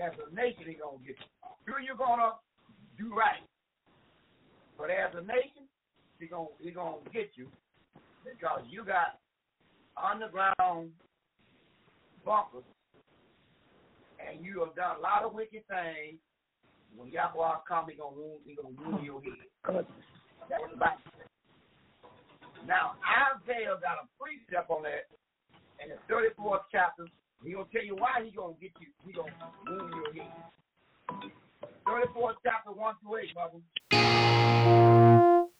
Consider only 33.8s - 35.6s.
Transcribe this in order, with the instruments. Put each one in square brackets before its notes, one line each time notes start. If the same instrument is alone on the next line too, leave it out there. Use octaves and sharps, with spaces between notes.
[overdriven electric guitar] A#2 G#4
[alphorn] F4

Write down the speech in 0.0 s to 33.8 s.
As a nation, he's going to get it. Sure, you're going to do right. But as a nation, he's gonna he gonna get you because you got underground bunkers and you have done a lot of wicked things. When Yahweh come, he gonna wound, he gonna wound your head. That's what the Bible. Now Isaiah got a precept on that in the thirty fourth chapter. He gonna tell you why he gonna get you. He gonna wound your head. Thirty fourth chapter one through eight, brother.